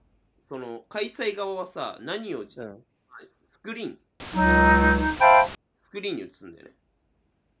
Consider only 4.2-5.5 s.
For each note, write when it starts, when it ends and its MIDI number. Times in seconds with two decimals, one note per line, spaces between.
4.34 5.10 37
4.34 5.10 54
4.34 5.10 63
5.21 5.40 72
5.21 5.40 76
5.21 5.40 77
5.21 5.40 79
5.21 5.40 81
5.21 5.40 83